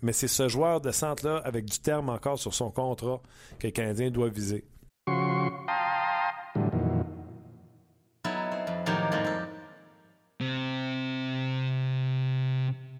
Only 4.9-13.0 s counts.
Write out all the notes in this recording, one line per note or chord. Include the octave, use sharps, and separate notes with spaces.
C#3 F3 F#4 C6 C#6
F5 G5 A5 A#5 C6 D#6
A2 D3 E3 F#3 G3
F2 A#2 D#3 E3 F#3
F#3 B3 D#4 E4 A4
C4
F2
A2 D#3 F3 F#3 A#3 G4
F2 G#2 F3 G3 A#3 F4
G4 A4
C3 C4